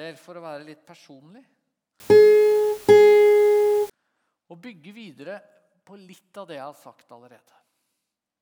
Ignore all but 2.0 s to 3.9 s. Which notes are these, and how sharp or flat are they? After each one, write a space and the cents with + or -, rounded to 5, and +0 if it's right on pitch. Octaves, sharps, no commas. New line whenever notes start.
G#4 +30
G#4 +5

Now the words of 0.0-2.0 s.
del, for å være litt personlig,